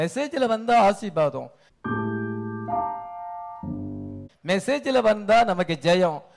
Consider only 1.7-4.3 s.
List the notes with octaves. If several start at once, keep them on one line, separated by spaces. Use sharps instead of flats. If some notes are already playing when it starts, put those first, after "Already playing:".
A2 G#3 G4 A5 D6 G6
F5 A5 A#5 D6
G1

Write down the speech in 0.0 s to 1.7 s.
மெசேஜில் வந்தா ஆசீர்வாதம்.